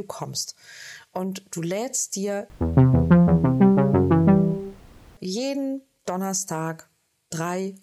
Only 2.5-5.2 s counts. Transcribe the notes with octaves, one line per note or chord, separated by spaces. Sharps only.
E2
C3
E2
F3
E2
C3
G3
C#3
F#2
E3
G3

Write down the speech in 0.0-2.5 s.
kommst. Und du lädst dir